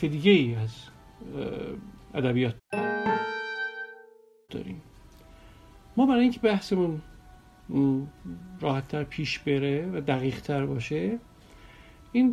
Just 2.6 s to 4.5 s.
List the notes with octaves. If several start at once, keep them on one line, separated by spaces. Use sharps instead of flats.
G#3 A#3 G5 E7
A3 A4 A#4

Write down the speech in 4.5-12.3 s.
داریم. ما برای اینکه بحثمون راحتتر پیش بره و دقیقتر باشه. این